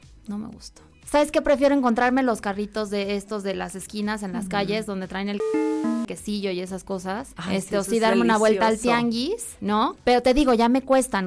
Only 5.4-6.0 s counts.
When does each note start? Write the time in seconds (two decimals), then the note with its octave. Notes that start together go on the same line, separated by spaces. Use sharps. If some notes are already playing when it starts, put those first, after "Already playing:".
Already playing: A4
5.54 D#4
5.84 A#3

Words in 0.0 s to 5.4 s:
no me gustó. ¿Sabes qué? Prefiero encontrarme los carritos de estos de las esquinas en las calles donde traen el